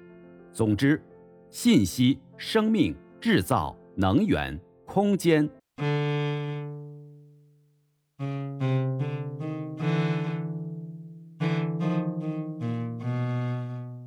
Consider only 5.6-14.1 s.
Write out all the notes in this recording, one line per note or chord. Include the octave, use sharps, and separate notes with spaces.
D3
C#3
C3
D3
D#3
D3 E3
D3 E3
D#3 F3
D#3
A#2
B2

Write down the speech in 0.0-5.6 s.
总之，信息、生命、制造、能源、空间、